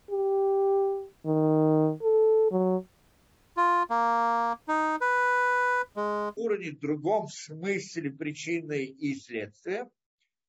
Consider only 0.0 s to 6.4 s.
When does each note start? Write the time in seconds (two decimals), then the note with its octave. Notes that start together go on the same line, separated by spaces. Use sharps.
0.10 G4
1.26 D#3
2.03 A4
2.51 F#3
3.57 F4
3.90 A#3
4.68 D#4
5.01 B4
5.96 G#3